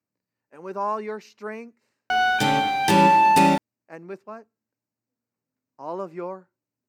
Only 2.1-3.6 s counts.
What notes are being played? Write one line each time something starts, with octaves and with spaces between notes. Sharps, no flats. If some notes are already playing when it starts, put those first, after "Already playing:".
Already playing: F#5
D3 A3 C#4 G4 G5
E3 G3 C#4 G4 A5
E3 G3 C#4 G4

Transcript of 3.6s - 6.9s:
and with what? All of your